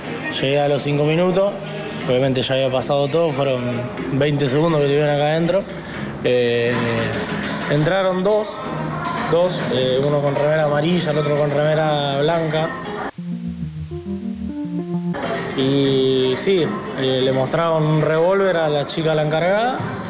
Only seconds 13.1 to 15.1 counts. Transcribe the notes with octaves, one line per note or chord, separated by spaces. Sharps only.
F3
A#3
D#2
D#3
F2
F4
G3
A#3
D#2
D4
F3
F4
F3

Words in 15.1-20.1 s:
Y sí, le mostraron un revólver a la chica la encargada.